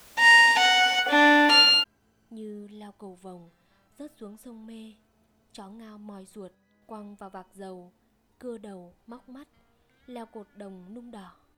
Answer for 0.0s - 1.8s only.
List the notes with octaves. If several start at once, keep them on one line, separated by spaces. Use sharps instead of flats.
A#5
F#5
D4
F6